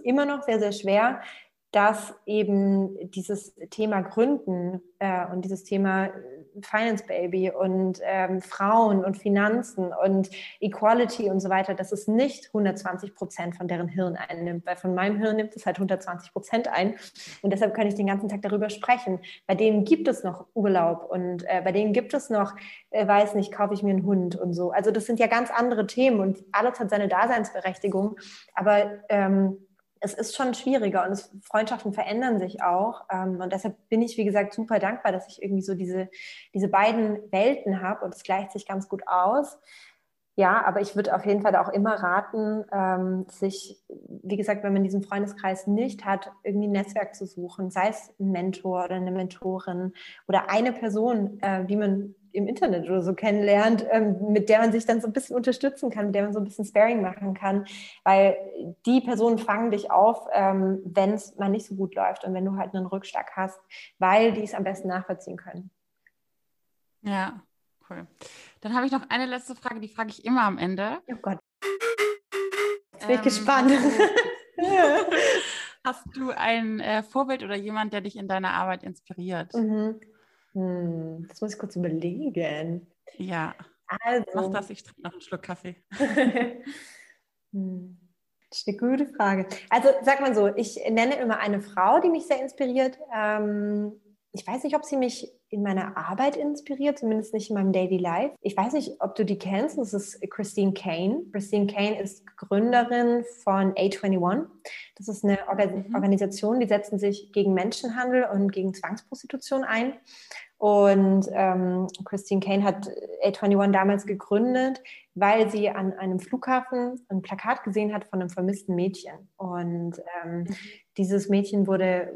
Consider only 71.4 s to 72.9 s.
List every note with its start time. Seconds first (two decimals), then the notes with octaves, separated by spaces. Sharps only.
71.63 G4
71.80 A#4
71.98 G#4
72.33 G4
72.52 G4
72.56 G#4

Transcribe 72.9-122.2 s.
jetzt bin ich ähm, gespannt. Hast du ein äh, Vorbild oder jemand, der dich in deiner Arbeit inspiriert? Mhm. Hm, das muss ich kurz überlegen. Ja. Also. Mach das, ich trinke noch einen Schluck Kaffee. hm. Das ist eine gute Frage. Also sag mal so, ich nenne immer eine Frau, die mich sehr inspiriert. Ähm, ich weiß nicht, ob sie mich in meiner Arbeit inspiriert, zumindest nicht in meinem Daily Life. Ich weiß nicht, ob du die kennst. Das ist Christine Kane. Christine Kane ist Gründerin von A21. Das ist eine mhm. Organisation, die setzen sich gegen Menschenhandel und gegen Zwangsprostitution ein. Und ähm, Christine Kane hat A21 damals gegründet, weil sie an einem Flughafen ein Plakat gesehen hat von einem vermissten Mädchen. Und ähm, dieses Mädchen wurde,